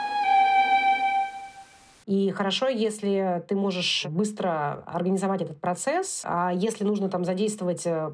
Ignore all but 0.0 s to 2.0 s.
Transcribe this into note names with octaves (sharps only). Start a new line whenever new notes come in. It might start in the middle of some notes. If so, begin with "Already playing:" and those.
Already playing: G#5
G5